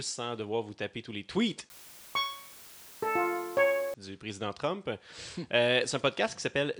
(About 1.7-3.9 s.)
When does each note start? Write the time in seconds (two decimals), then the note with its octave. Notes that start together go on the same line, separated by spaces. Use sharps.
2.15 C#6
3.02 A4
3.15 F4
3.57 C#5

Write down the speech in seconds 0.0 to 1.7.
sans devoir vous taper tous les tweets